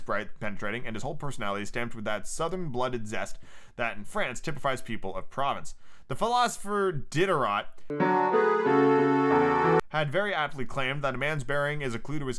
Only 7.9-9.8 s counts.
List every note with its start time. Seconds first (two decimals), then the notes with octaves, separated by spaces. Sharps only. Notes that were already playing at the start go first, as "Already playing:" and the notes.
Already playing: D3
7.99 F#3 D4 F#4
8.32 A3 G#4 B4
8.58 B4
8.65 C#3 F#4 A4
8.98 C#3
9.30 E2
9.64 E3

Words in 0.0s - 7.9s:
bright, penetrating, and his whole personality stamped with that southern-blooded zest that in France typifies people of province. The philosopher Diderot